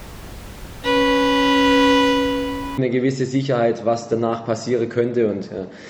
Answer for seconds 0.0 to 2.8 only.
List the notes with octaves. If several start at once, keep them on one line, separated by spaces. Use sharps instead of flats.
C#4 B4